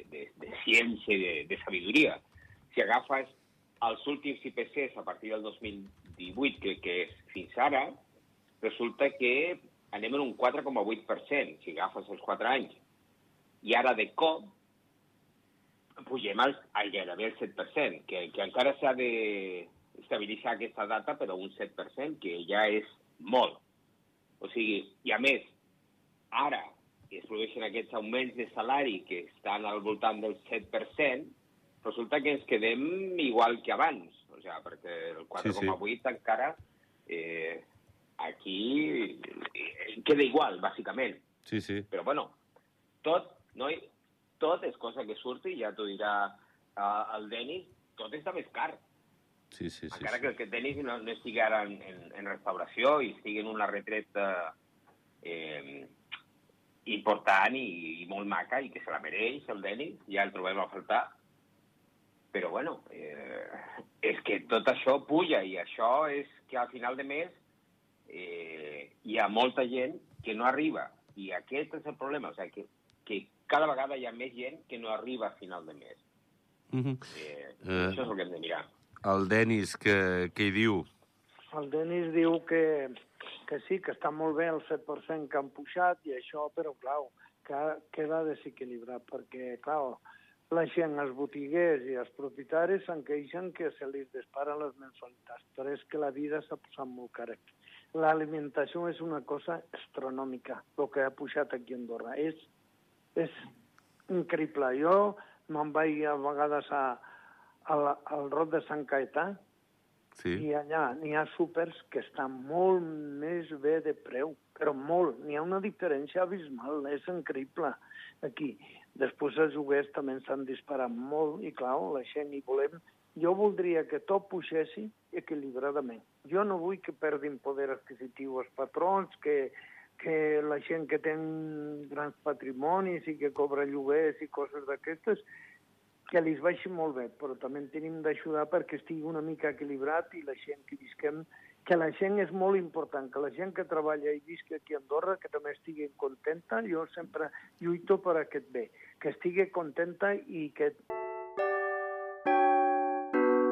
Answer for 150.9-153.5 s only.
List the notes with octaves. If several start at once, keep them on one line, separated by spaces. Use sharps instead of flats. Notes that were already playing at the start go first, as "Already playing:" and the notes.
Already playing: F#4 A4 E5 A5
G4 D5 F#5
D4 F#4 C#5 G5
B3 D4 F#4 B4